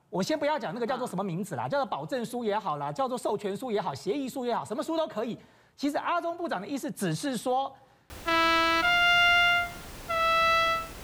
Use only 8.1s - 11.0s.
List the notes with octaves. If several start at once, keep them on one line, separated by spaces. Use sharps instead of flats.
E4
F5
E5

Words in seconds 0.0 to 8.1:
我先不要讲那个叫做什么名字啦，叫做保证书也好啦，叫做授权书也好，协议书也好，什么书都可以。其实阿中部长的意思只是说，